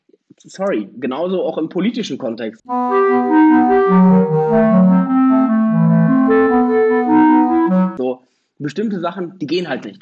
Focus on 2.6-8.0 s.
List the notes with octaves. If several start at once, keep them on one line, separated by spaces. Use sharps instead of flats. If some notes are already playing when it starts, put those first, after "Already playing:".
B3
G4
B3
D#4
B3
G4
F#3
D#3
D#3
A3
F#3
C4
C4
A3
A3
E3
A3
C4
A4
B3
A4
B3
D#4
B3
E4
F#3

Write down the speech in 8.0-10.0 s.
So bestimmte Sachen, die gehen halt nicht.